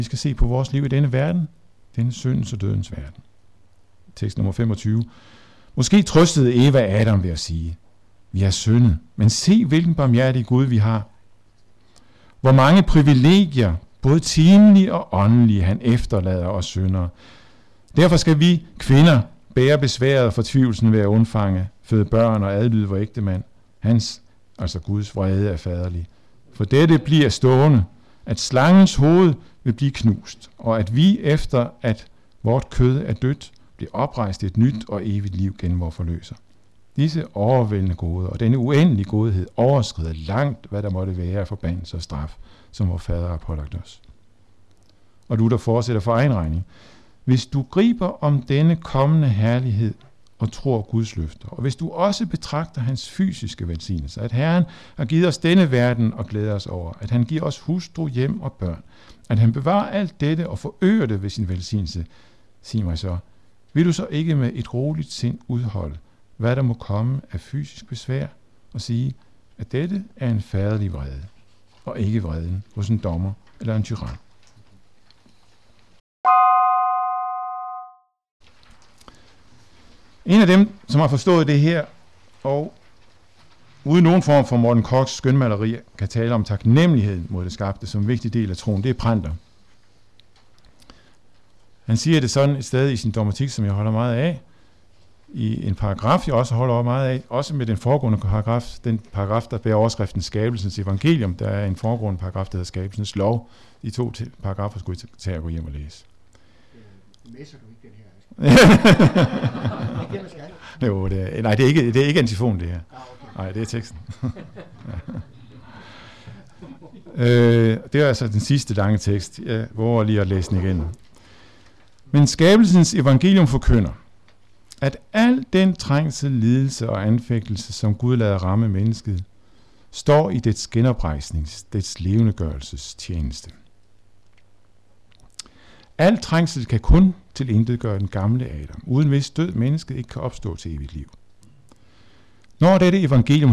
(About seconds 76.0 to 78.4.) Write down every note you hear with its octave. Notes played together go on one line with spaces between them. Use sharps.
F#5 C6 D#6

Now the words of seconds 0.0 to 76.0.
vi skal se på vores liv i denne verden, denne syndens og dødens verden. Tekst nummer 25. Måske trøstede Eva Adam ved at sige, vi er syndet, men se hvilken barmhjertig Gud vi har. Hvor mange privilegier, både timelige og åndelige, han efterlader os syndere. Derfor skal vi kvinder bære besværet og fortvivlelsen ved at undfange, føde børn og adlyde vor ægte mand. Hans, altså Guds vrede, er faderlig. For dette bliver stående, at slangens hoved vil blive knust, og at vi efter at vort kød er dødt, bliver oprejst i et nyt og evigt liv gennem vores forløser. Disse overvældende gode og denne uendelige godhed overskrider langt, hvad der måtte være af forbandelse og straf, som vores fader har pålagt os. Og Luther fortsætter for egen regning. Hvis du griber om denne kommende herlighed og tror Guds løfter, og hvis du også betragter hans fysiske velsignelse, at Herren har givet os denne verden og glæder os over, at han giver os hustru, hjem og børn, at han bevarer alt dette og forøger det ved sin velsignelse, sig mig så, vil du så ikke med et roligt sind udholde, hvad der må komme af fysisk besvær, og sige, at dette er en faderlig vrede, og ikke vreden hos en dommer eller en tyran.